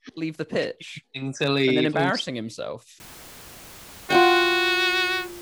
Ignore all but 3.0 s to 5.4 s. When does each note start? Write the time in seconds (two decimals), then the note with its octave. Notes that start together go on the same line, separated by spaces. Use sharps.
4.10 F4 F#4 F#5 G5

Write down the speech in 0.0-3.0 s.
leave the pitch to leave and then embarrassing himself.